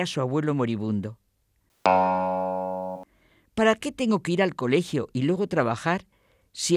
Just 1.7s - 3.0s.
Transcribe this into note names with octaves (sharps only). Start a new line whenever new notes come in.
F#2